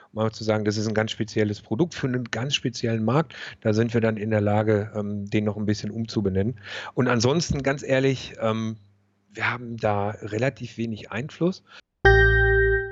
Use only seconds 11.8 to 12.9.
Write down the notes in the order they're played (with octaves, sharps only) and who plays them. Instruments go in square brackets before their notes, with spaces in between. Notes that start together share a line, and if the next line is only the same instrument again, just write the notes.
[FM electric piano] A1 G4 G6 A#6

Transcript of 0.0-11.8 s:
um mal zu sagen, das ist ein ganz spezielles Produkt für einen ganz speziellen Markt. Da sind wir dann in der Lage, ähm, den noch ein bisschen umzubenennen. Und ansonsten, ganz ehrlich, ähm, wir haben da relativ wenig Einfluss